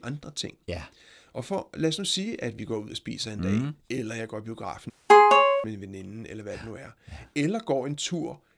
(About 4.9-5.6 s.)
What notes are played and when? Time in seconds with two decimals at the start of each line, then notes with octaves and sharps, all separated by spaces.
5.10 G#4 C6
5.31 C#5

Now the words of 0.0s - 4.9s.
andre ting. Ja. Og for, lad os nu sige, at vi går ud og spiser en dag, mm. eller jeg går i biografen